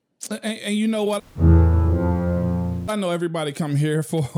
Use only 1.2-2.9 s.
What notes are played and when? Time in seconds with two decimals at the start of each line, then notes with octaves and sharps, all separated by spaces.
1.37 E2 A2 E3
1.84 F2 F3
2.32 A#2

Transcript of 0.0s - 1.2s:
And, and, you know what?